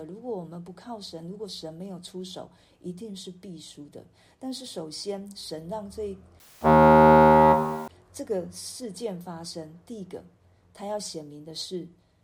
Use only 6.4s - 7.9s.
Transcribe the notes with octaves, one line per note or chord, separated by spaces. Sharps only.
D#2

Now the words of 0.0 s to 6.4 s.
如果我们不靠神，如果神没有出手，一定是必输的。但是首先，神让这